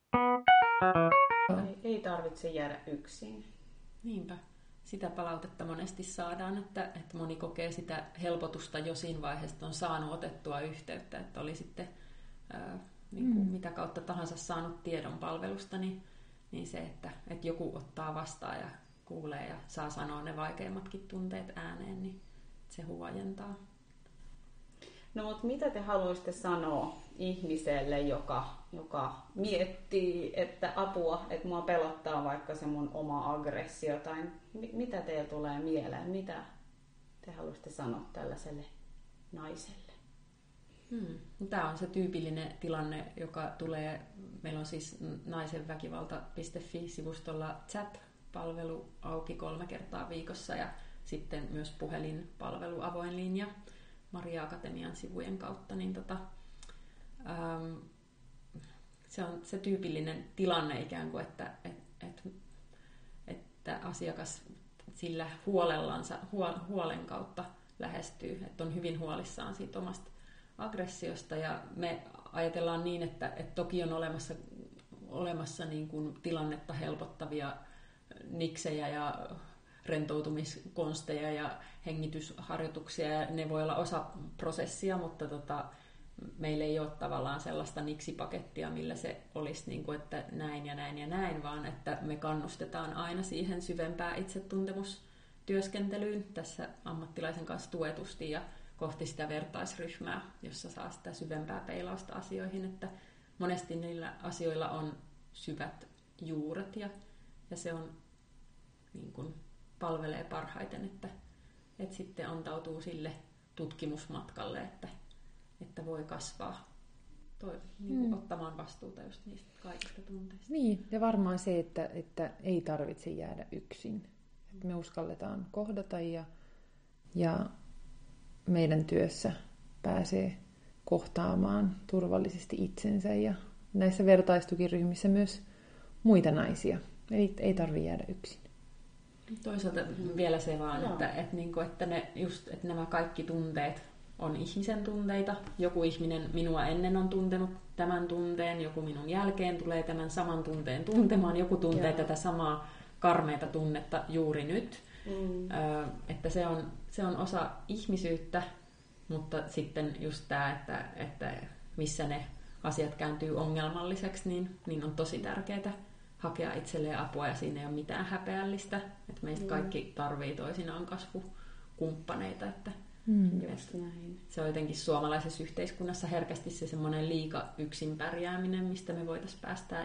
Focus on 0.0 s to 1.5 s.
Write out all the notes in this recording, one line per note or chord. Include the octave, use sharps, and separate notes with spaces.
B3
F#5
A#4
F#3
E3
C#5
A#4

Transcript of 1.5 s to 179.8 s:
ei, ei tarvitse jäädä yksin. Niinpä. Sitä palautetta monesti saadaan, että, että moni kokee sitä helpotusta jo siinä vaiheessa, että on saanut otettua yhteyttä, että oli sitten ää, niin kuin mm. mitä kautta tahansa saanut tiedon palvelusta, niin, niin se, että, että joku ottaa vastaan ja kuulee ja saa sanoa ne vaikeimmatkin tunteet ääneen, niin se huojentaa. No mutta mitä te haluaisitte sanoa ihmiselle, joka, joka miettii, että apua, että mua pelottaa vaikka se mun oma aggressio, tai mitä teille tulee mieleen, mitä te haluaisitte sanoa tällaiselle naiselle? Hmm. Tämä on se tyypillinen tilanne, joka tulee, meillä on siis naisenväkivalta.fi-sivustolla chat-palvelu auki kolme kertaa viikossa ja sitten myös puhelinpalvelu avoin linja. Maria Akatemian sivujen kautta, niin tota, ähm, se on se tyypillinen tilanne ikään kuin, että, et, et, että asiakas sillä huolellansa, huolen kautta lähestyy, että on hyvin huolissaan siitä omasta aggressiosta. Ja me ajatellaan niin, että, että toki on olemassa, olemassa niin kuin tilannetta helpottavia niksejä ja rentoutumiskonsteja ja hengitysharjoituksia, ja ne voi olla osa prosessia, mutta tota, meillä ei ole tavallaan sellaista niksipakettia, millä se olisi niin kuin, että näin ja näin ja näin, vaan että me kannustetaan aina siihen syvempää itsetuntemustyöskentelyyn. Tässä ammattilaisen kanssa tuetusti ja kohti sitä vertaisryhmää, jossa saa sitä syvempää peilausta asioihin, että monesti niillä asioilla on syvät juuret ja, ja se on niin kuin, palvelee parhaiten, että, että sitten antautuu sille tutkimusmatkalle, että, että voi kasvaa toi, niin kuin mm. ottamaan vastuuta just niistä kaikista tunteista. Niin, ja varmaan se, että, että ei tarvitse jäädä yksin. Että me uskalletaan kohdata ja, ja meidän työssä pääsee kohtaamaan turvallisesti itsensä ja näissä vertaistukiryhmissä myös muita naisia. Eli ei tarvitse jäädä yksin. Toisaalta vielä se vaan, että, että, niin kuin, että, ne, just, että nämä kaikki tunteet on ihmisen tunteita. Joku ihminen minua ennen on tuntenut tämän tunteen, joku minun jälkeen tulee tämän saman tunteen tuntemaan, joku tuntee Joo. tätä samaa karmeita tunnetta juuri nyt. Mm. Ö, että se on, se on osa ihmisyyttä, mutta sitten just tämä, että, että missä ne asiat kääntyy ongelmalliseksi, niin, niin on tosi tärkeää hakea itselleen apua ja siinä ei ole mitään häpeällistä. Että meistä mm. kaikki tarvii toisinaan kasvukumppaneita. Että, mm. Just näin. Se on jotenkin suomalaisessa yhteiskunnassa herkästi se semmoinen liika yksin pärjääminen, mistä me voitaisiin päästää